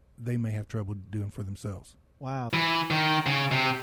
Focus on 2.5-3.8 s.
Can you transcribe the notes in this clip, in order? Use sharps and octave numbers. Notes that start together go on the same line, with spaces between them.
E3
D#3
C#3
C3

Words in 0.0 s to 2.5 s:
they may have trouble doing for themselves. Wow.